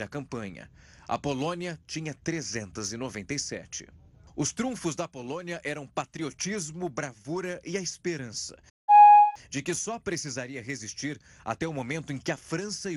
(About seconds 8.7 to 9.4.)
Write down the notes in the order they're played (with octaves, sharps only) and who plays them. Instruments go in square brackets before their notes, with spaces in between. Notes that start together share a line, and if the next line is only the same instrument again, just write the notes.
[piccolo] G#5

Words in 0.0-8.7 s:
a campanha. A Polônia tinha 397. Os trunfos da Polônia eram patriotismo, bravura e a esperança